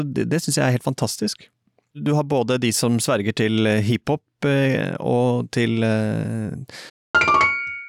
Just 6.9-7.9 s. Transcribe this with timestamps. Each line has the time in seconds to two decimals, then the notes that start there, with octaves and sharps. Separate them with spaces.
7.15 F6
7.21 D7
7.28 D6
7.34 C#6
7.41 C#7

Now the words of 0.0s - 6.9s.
det, det syns jeg er helt fantastisk. Du har både de som sverger til eh, hiphop eh, og til eh,